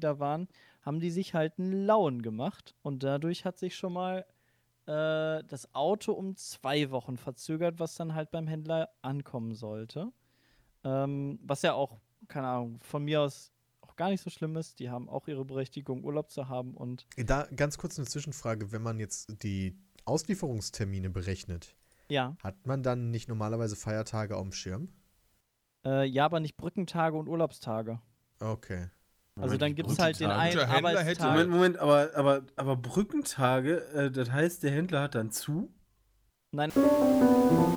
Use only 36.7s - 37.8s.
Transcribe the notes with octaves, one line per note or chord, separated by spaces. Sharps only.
C#4
D4
C4
B3
E3
F3